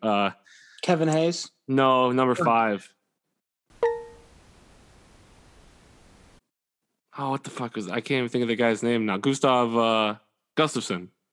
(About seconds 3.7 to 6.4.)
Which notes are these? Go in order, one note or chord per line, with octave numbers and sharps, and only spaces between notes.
A#4 A5 A#6